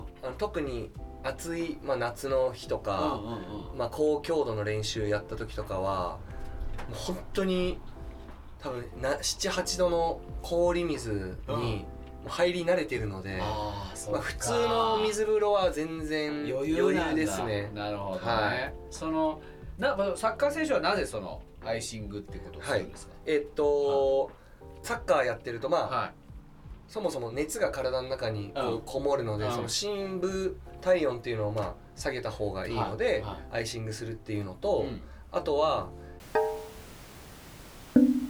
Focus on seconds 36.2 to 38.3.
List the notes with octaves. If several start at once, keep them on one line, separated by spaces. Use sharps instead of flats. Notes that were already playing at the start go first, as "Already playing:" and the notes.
A4 D#5 G5 G#5 A#5
B3 C4 D4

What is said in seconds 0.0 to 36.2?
あの特に暑い、まあ、夏の日とうんか、まあ、高強度の練習やった時とかはもう本当に 多分な78度の氷水うん。に入り慣れてるので、あまあ、普通の水風呂は全然余裕ですね。なるほどね、はい。そのなまあサッカー選手はなぜそのアイシングってことをするんですか、えっと、サッカーやってるとまあ、はいそもそも熱が体の中にこうん。うこもるので、うん。その深部体温っていうのをまあ下げた方がいいので、はい。はい。アイシングするっていうのと、うん。あとは